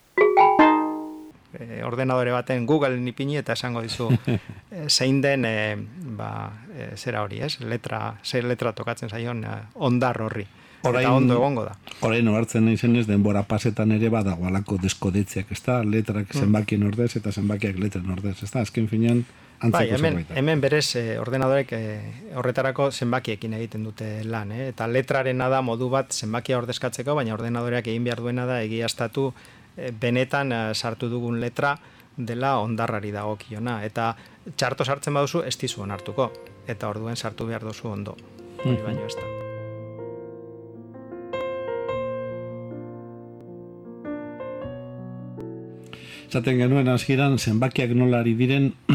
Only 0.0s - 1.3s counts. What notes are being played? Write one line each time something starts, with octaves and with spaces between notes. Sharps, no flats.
F#4 G#4
G5 G#5 B5
D#4 A5 C6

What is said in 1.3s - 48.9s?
E, ordenadore baten Google nipini eta esango dizu zein den e, ba, e, zera hori, ez? Letra, zein letra tokatzen zaion ondar horri orain, eta ondo egongo da. Orain ohartzen nahi zenez, denbora pasetan ere badago alako deskodetziak, ez da? Letrak mm. zenbakien ordez eta zenbakiak letren ordez, ez da? Azken finean, Bai, hemen, hemen berez eh, ordenadorek eh, horretarako zenbakiekin egiten dute lan, eh? eta letraren da modu bat zenbakia ordezkatzeko, baina ordenadoreak egin behar duena da egiaztatu eh, benetan eh, sartu dugun letra dela ondarrari dagokiona eta txarto sartzen baduzu ez dizu hartuko eta orduen sartu behar duzu ondo, mm baino ez da. Zaten genuen hasieran zenbakiak nolari diren